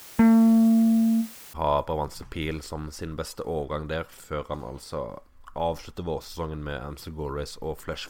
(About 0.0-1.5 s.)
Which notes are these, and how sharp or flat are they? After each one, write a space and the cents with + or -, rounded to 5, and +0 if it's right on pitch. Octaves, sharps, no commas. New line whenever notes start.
A3 +45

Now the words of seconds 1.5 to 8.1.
ha Provence Pil som sin beste årgang der, før han altså avslutter vårsesongen med Amstel Gold Race og Flesh